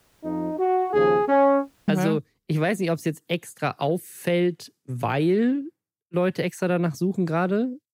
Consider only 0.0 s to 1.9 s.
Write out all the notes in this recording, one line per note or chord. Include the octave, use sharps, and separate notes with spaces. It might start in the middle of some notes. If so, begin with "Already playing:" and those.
F2 F3 D#4
F#4
D#2 C#3 F3 G#4
C#4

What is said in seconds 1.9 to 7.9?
Also ich weiß nicht, ob es jetzt extra auffällt, weil Leute extra danach suchen gerade.